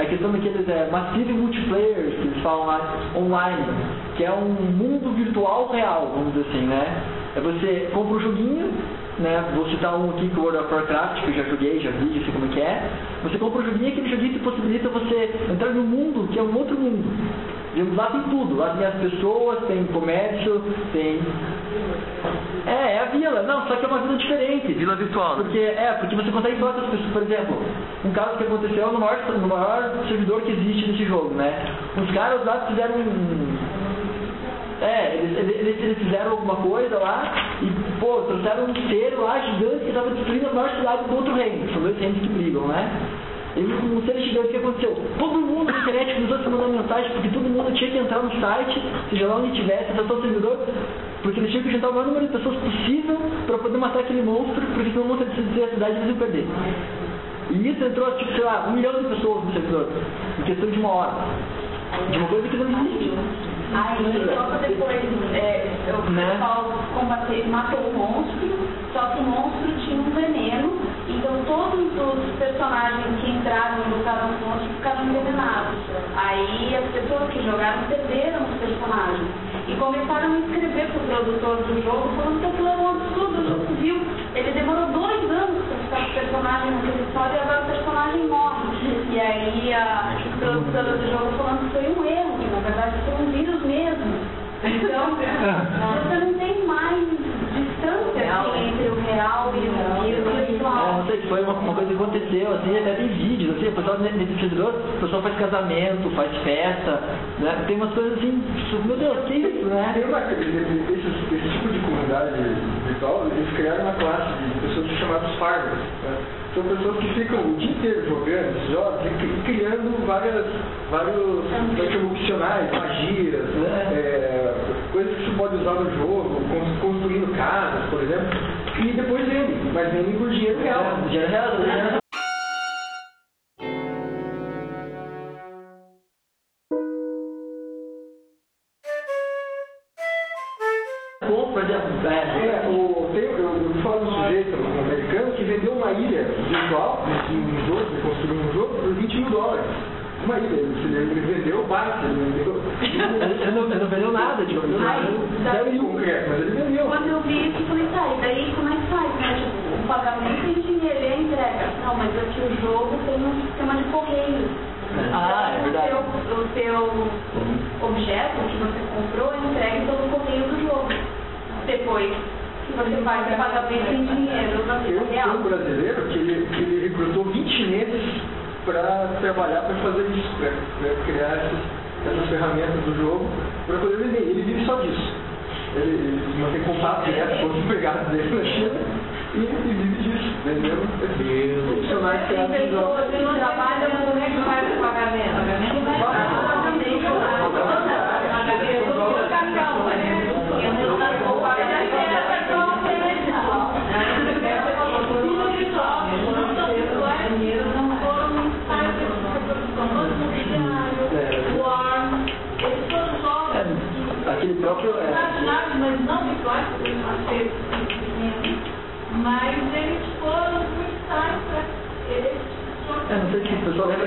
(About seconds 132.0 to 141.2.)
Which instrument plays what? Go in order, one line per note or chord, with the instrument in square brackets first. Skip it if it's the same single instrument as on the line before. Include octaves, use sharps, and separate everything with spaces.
[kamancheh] F#5 F6
[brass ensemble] A1 [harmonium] D3 [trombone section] F#3 F#4 [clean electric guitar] C4 D#4 A4
[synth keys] D#4 B4
[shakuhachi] D5
C#5
E5
C6
A4
C5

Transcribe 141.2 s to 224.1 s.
compra, por exemplo. É. É, o, tem, eu falo de um sujeito um americano que vendeu uma ilha virtual, um jogo, ele construiu um jogo por 20 mil dólares. Uma ilha, ele, ele vendeu base, ele vendeu. Ele não, ele não vendeu nada, tipo, ele não Zero em concreto, mas ele vendeu. Quando eu vi isso, eu falei, tá, e daí como é que faz, né? Tipo, o pagamento em dinheiro e a entrega. Não, mas aqui o jogo tem um sistema de correio. Ah, é verdade. O seu, o seu objeto que você comprou é entregue pelo correio do jogo. Depois que você faz o pagamento em dinheiro na vida Eu real. um brasileiro que ele, que ele recrutou 20 chineses para trabalhar, para fazer isso, para criar essas, essas ferramentas do jogo, para poder vender. Ele vive só disso. Ele, ele mantém contato direto com os empregados dele na China e ele vive disso, vendendo profissionais que jogos. pessoas que não trabalham, como é que faz o pagamento? Pagamento vai pagamento Aquele próprio. É, mas não mas eles foram muito para eles. é, não sei se o pessoal lembra